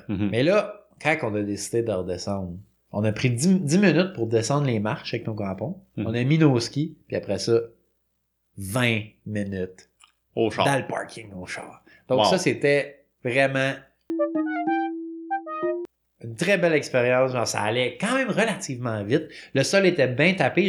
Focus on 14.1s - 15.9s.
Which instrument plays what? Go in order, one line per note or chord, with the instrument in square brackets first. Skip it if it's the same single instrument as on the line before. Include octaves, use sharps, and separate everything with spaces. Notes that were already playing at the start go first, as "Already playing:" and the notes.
Already playing: [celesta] E4
[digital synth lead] D5
[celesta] D#4 [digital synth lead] D#5
[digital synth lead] F#5
F5
[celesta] E4 [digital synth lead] G5
[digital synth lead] G5
D#5
[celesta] F4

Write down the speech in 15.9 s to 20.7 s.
une très belle expérience. Genre, ça allait quand même relativement vite. Le sol était bien tapé.